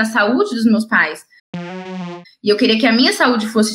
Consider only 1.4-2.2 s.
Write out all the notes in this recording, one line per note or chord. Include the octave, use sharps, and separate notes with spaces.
F3
F#3
F#3
F3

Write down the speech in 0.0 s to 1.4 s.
a saúde dos meus pais